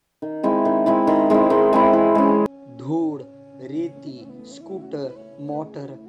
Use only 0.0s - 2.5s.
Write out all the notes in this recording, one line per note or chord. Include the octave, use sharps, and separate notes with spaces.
D#3
G#3 C4 E4
D#3
G#3 C4 E4
D#3
G#3 C4 E4
D#3
G#3 C4 E4
E3
G#3 C#4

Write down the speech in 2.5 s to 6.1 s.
ધૂળ, રેતી, સ્કૂટર, મોટર,